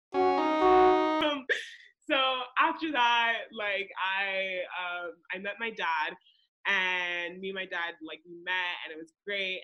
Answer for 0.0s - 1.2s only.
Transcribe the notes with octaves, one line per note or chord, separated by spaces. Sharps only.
C#4 F#4
D#4
F#4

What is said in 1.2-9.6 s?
um, so after that, like I um, I met my dad, and me and my dad like we met, and it was great.